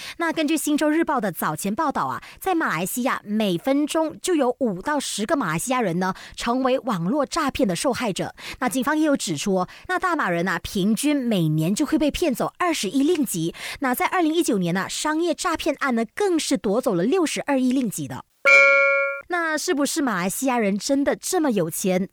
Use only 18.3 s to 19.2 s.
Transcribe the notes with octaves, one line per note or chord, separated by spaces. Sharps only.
C#5 F6 C#7 D7